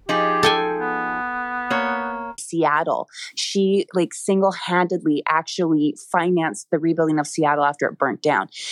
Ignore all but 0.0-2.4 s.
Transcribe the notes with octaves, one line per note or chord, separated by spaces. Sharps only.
F3 D#4 G4 G#4
A4 G5 G#5
B3
A#3 C#5